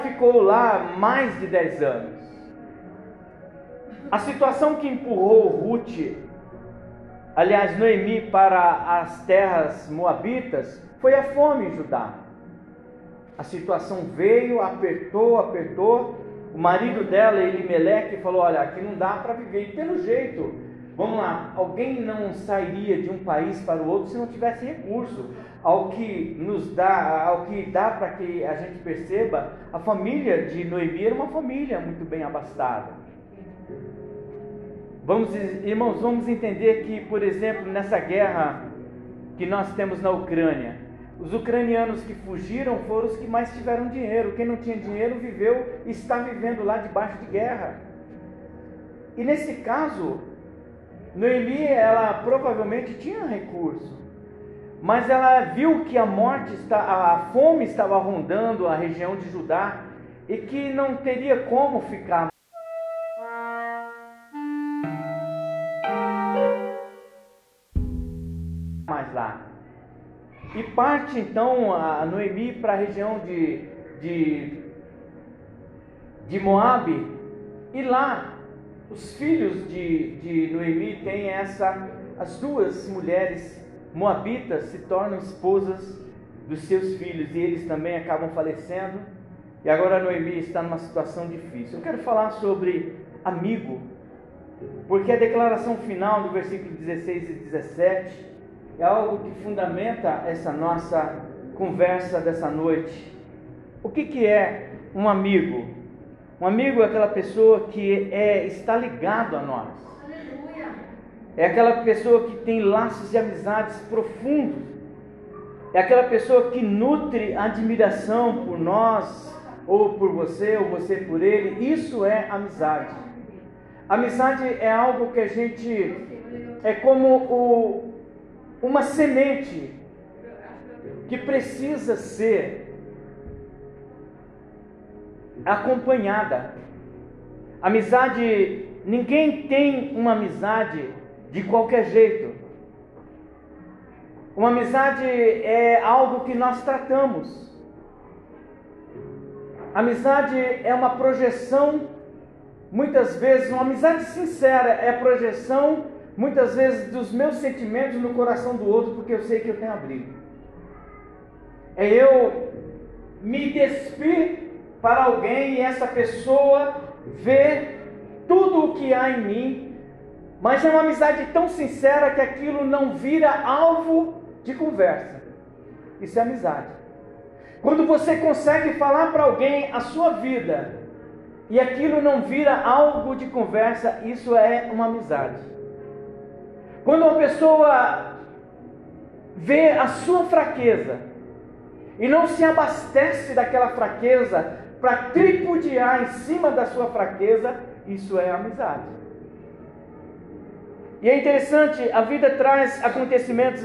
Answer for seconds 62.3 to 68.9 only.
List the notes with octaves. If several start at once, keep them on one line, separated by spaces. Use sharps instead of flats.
E5
A#3
D4
D#3 E5
G#3 G4 A#4 G5 E6
B4 C#5
E2